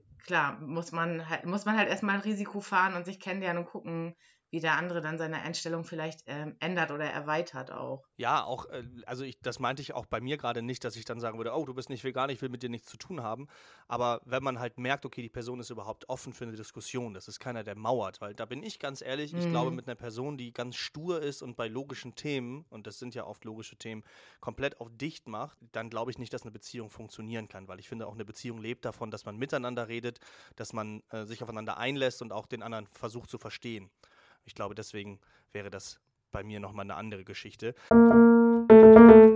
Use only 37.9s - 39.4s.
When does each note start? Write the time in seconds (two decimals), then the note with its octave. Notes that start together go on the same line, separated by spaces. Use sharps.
37.91 A#3
38.11 A#3
38.70 A3
38.83 A3
38.96 A#3
39.09 A3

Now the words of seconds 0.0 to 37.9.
klar, muss man halt, muss man halt erstmal ein Risiko fahren und sich kennenlernen und gucken, wie der andere dann seine Einstellung vielleicht ähm, ändert oder erweitert auch. Ja, auch, äh, also ich, das meinte ich auch bei mir gerade nicht, dass ich dann sagen würde, oh, du bist nicht vegan, ich will mit dir nichts zu tun haben. Aber wenn man halt merkt, okay, die Person ist überhaupt offen für eine Diskussion, das ist keiner, der mauert, weil da bin ich ganz ehrlich, mhm. ich glaube, mit einer Person, die ganz stur ist und bei logischen Themen, und das sind ja oft logische Themen, komplett auf dicht macht, dann glaube ich nicht, dass eine Beziehung funktionieren kann, weil ich finde, auch eine Beziehung lebt davon, dass man miteinander redet, dass man äh, sich aufeinander einlässt und auch den anderen versucht zu verstehen. Ich glaube, deswegen wäre das bei mir nochmal eine andere Geschichte.